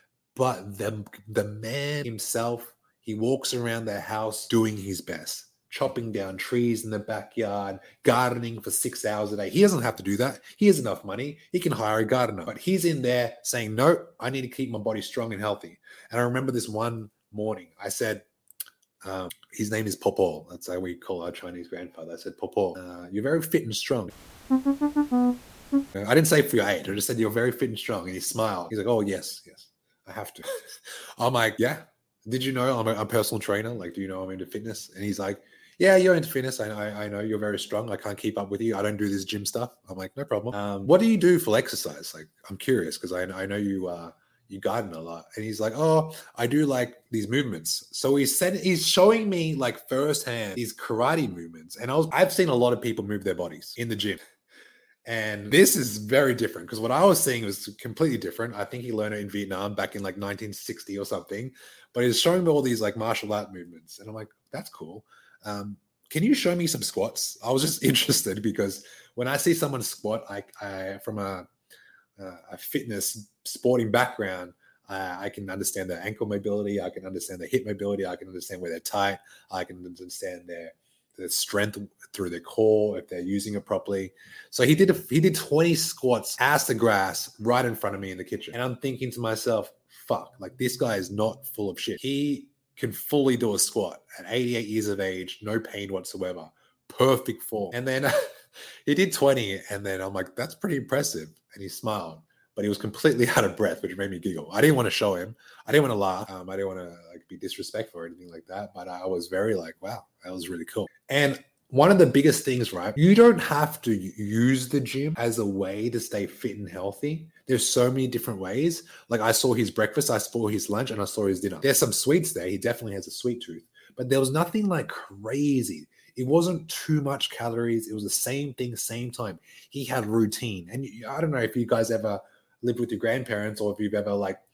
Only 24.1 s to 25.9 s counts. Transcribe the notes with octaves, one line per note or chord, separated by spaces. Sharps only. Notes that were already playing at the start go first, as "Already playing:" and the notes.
C4
C#4
D4
D4
B3
C#4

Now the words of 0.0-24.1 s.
but the the man himself, he walks around the house doing his best. Chopping down trees in the backyard, gardening for six hours a day. He doesn't have to do that. He has enough money. He can hire a gardener. But he's in there saying, No, I need to keep my body strong and healthy. And I remember this one morning, I said, um, his name is Popo. That's how we call our Chinese grandfather. I said, Popo, uh, you're very fit and strong.